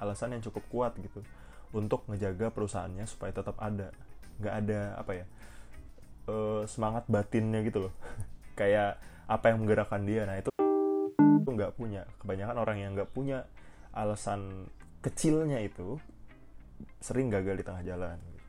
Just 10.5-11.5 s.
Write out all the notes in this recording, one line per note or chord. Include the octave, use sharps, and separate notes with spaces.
D#4 G4
D#3 G#3 D4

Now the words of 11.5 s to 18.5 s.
nggak punya. Kebanyakan orang yang nggak punya alasan kecilnya itu sering gagal di tengah jalan.